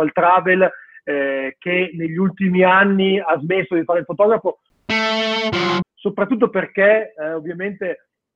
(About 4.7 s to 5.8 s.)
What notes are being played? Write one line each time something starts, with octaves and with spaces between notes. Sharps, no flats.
A3
F3 F#3